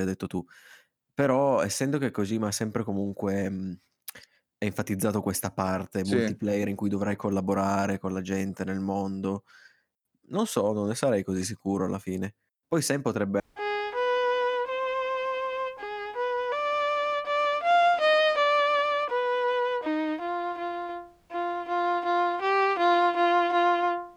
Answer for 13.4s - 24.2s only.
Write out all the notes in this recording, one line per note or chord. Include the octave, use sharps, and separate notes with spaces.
G#4
B4
C5
G#4
B4
D5
D5
F5
D#5
D5
B4
D#4
F4
F4
F4
F4
F4
G4
F4
F4
F4